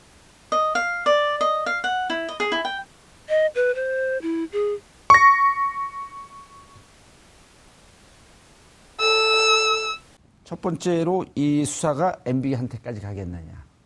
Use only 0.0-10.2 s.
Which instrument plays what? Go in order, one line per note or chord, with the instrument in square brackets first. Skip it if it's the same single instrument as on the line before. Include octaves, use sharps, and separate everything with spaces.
[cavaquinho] D#5
F5
D5
D#5
F5
F#5
E4
D#5
G#4
E4
G5
[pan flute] D#5
B4
C5
E4
G#4
[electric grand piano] C#6 A#6
[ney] A4 [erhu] E6